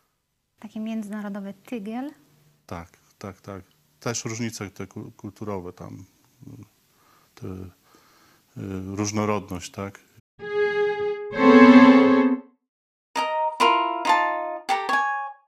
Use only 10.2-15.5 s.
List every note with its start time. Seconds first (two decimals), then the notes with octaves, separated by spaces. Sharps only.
10.43 G#4
11.35 B3 C4 G#4 A4 C5 C#5
13.16 A#4 D#5 A#5
13.60 E4 F4 A#4
14.05 D#4 F4 A5
14.69 G4 A4 A#5
14.89 C#5 G#5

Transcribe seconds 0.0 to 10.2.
Taki międzynarodowy tygiel. Tak, tak, tak. Też różnice te ku- kulturowe tam, te, y, różnorodność, tak,